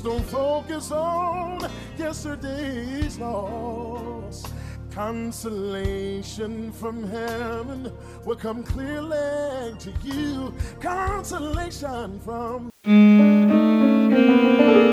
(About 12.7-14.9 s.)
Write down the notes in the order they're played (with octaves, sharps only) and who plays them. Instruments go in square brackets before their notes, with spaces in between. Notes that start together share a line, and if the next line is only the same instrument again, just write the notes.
[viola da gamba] G#3
[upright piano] D4
[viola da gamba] A3 [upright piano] D#4
[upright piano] C#4
[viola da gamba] A#3 [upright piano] C4
[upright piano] B3
C4
D4
A4
G#4